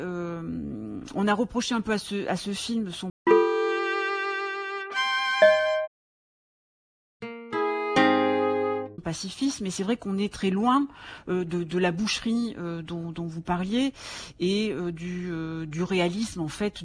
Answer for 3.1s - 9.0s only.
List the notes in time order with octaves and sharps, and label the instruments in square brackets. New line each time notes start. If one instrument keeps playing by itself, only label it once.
[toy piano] F4 A4 [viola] G4
[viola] G5 C6
[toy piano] D#5
[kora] A#3
[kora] E4 [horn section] G#4
[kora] G#2 G4 F5 [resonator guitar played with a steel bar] C4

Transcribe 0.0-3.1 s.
on a reproché un peu à ce à ce film son